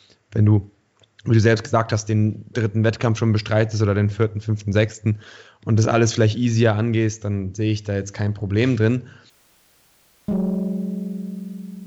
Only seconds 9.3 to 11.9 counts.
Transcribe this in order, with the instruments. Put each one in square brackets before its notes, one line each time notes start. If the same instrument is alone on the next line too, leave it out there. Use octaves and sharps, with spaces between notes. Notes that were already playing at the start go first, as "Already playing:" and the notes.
[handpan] F#3 G#3